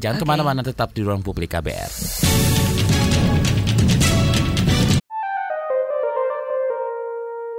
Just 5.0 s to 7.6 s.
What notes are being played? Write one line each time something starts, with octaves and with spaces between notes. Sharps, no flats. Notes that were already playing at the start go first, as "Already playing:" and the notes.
A5
G5
F#5
D#5
C5
C5
D5
A#4
C5
D5
D5
C5
A#4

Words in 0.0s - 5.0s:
Jangan okay. ke mana-mana tetap di ruang publik KBR.